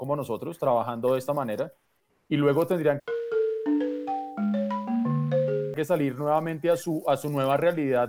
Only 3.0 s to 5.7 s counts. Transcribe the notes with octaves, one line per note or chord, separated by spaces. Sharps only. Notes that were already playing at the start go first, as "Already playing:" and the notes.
A#4
A4
D4
B4
G5
G#3
C#5
B5
A#3
D3
C5
G#4